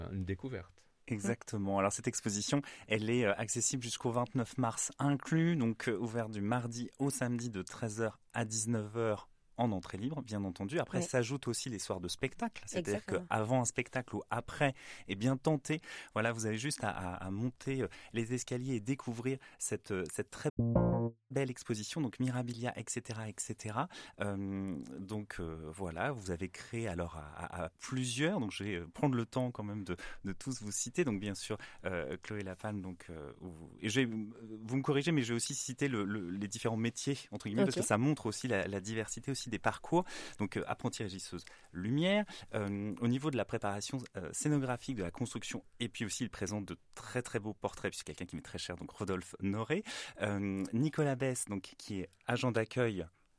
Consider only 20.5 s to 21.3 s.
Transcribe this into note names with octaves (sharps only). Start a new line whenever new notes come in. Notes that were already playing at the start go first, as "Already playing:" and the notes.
A#2
A#1 F3
A#2